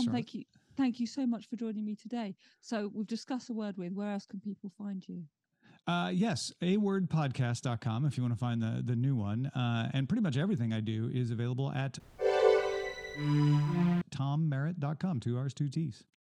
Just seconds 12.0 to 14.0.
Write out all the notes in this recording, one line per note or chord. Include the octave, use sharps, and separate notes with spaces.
G4 A4 B4 C5 D5 F#5
B6
D3 B5
F3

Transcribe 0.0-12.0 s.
Tom, thank you, thank you so much for joining me today. So we've discussed a word with. Where else can people find you? Uh, yes, a wordpodcast.com if you want to find the the new one. Uh, and pretty much everything I do is available at